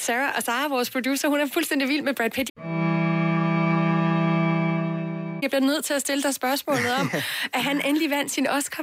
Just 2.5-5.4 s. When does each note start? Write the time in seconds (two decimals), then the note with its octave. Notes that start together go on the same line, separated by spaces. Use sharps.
2.61 E3 G3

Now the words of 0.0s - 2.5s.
Sarah, Sarah, vores producer, hun er fuldstændig vild med Brad Pitt.